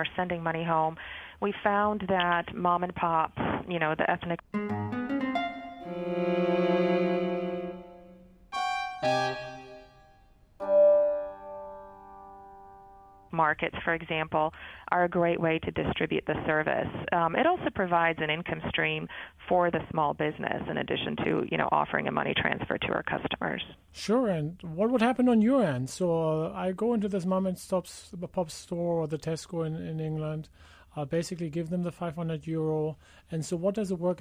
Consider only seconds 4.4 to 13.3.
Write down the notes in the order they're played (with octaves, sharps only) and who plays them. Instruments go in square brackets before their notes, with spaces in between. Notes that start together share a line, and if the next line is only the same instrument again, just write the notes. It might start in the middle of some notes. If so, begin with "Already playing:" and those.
[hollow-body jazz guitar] G#3
G#2
B3
C#4
C4
F5
[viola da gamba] F3 F#3 E4
[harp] F#5 C#6 [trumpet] G5
[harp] C3 [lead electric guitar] G4 [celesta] D#5 [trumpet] G#5
[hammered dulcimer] G3 D4 G#5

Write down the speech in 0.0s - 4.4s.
are sending money home, we found that mom and pop, you know, the ethnic